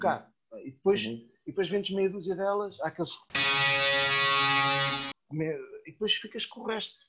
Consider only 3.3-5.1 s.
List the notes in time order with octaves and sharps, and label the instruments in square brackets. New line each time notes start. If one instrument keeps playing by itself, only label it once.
[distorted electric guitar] C#4 G#4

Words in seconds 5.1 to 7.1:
e depois ficas com o resto.